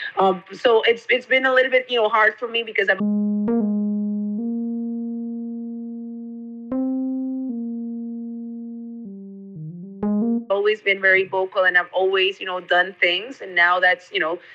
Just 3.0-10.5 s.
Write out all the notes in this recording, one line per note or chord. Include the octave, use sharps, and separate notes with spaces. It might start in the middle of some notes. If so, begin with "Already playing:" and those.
Already playing: G#3
A#3
G#3
A#3
C4
A#3
G3
D#3
F3
G3
G#3
A#3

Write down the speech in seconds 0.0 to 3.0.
Um, so it's it's been a little bit you know hard for me because I've